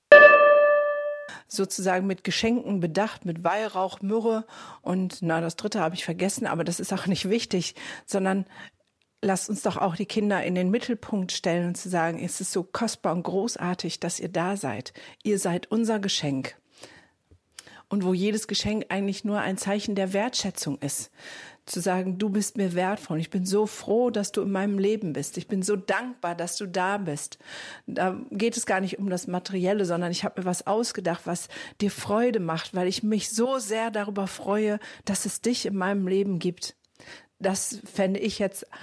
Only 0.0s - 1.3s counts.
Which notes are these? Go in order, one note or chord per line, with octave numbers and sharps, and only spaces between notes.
D5